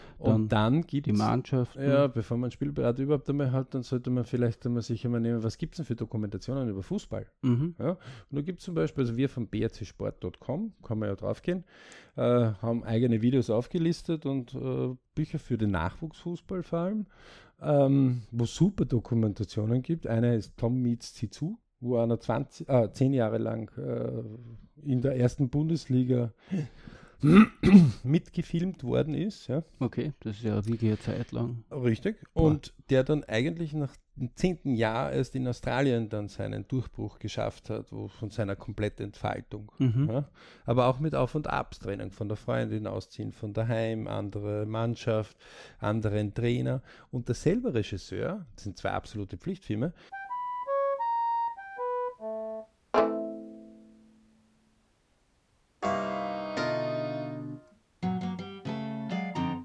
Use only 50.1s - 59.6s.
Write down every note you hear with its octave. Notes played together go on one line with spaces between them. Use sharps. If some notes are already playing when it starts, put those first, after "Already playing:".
G5
B5
C#5
A#5
G5
B4
A3
E3 A3 C4
C2 G2 A#3 D#4 E5 F5 C#6
B2 D3 D4 F4 A#4 D#5
A#2 F#3
F#3 A#3
G3
C#3 A3 A4
F#3 G#3 D5 F5
F2 D3 C4 D#4 D5 A#5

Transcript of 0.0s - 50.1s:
Und dann gibt Die es, Mannschaften. ja, bevor man einen Spielberater überhaupt einmal hat, dann sollte man vielleicht einmal sich einmal nehmen, was gibt es denn für Dokumentationen über Fußball? Mhm. Ja, und da gibt es zum Beispiel, also wir vom brcsport.com, kann man ja draufgehen, äh, haben eigene Videos aufgelistet und äh, Bücher für den Nachwuchsfußball vor allem, ähm, wo es super Dokumentationen gibt. Eine ist Tom Meets Zizu, wo einer 20, äh, 10 Jahre lang äh, in der ersten Bundesliga mitgefilmt worden ist. Ja. Okay, das ist ja eine Zeit lang. Richtig. Und der dann eigentlich nach dem zehnten Jahr erst in Australien dann seinen Durchbruch geschafft hat, wo von seiner kompletten Entfaltung. Mhm. Ja? Aber auch mit Auf- und Abstraining von der Freundin ausziehen, von daheim, andere Mannschaft, anderen Trainer. Und derselbe Regisseur, das sind zwei absolute Pflichtfilme,